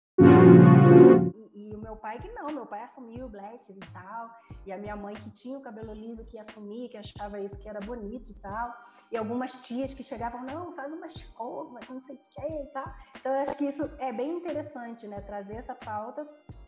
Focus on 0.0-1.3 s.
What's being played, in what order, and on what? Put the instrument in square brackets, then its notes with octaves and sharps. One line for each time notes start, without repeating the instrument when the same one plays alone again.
[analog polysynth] G2 A#2 C#3 F3 F4 F#4